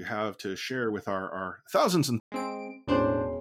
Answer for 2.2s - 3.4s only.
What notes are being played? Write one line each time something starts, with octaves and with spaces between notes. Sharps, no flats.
G#3 C4 D7
E1 A2 C#4 D4 C5 C6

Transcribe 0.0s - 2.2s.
have to share with our, our thousands and